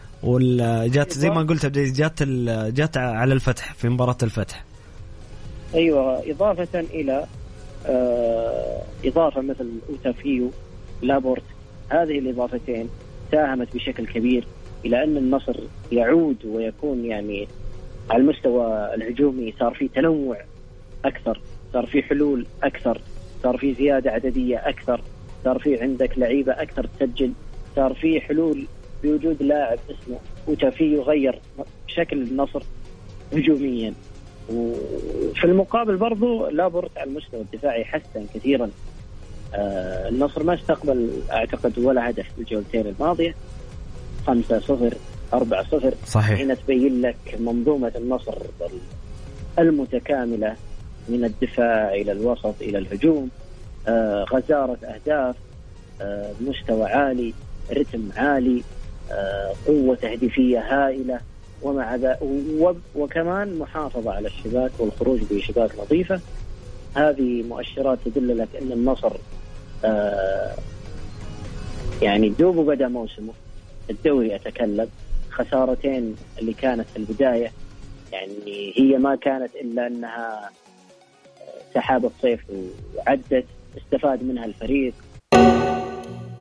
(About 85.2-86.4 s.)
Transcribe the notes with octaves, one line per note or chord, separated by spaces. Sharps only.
D#2 F#4